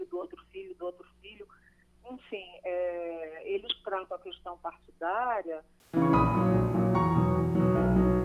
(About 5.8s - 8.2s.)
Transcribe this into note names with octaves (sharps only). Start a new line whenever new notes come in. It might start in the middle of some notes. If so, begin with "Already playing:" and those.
C#3 E3
C#6
A#1 B5 D#6
A#2 F#3
A#1
A#2 F#3
E2 A#5 C#6
B2 F#3
E2
B2 F#3
B1
B2 F#3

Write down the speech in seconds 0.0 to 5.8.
do outro filho, do outro filho enfim, é, eles tratam a questão partidária